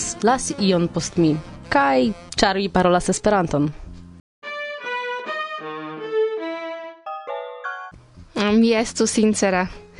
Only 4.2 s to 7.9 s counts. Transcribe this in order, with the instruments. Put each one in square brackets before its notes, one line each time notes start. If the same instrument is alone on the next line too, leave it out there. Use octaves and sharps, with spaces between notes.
[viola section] D5
B4
D#5
D#3
A4
E4
[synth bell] D#5 G5 D#6
B4 C#5 E5 G#5 A5
F#5 C#6 F6 F#6 G#6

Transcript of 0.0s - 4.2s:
lasi ion post mi. Kaj ĉar mi parolas Esperanton.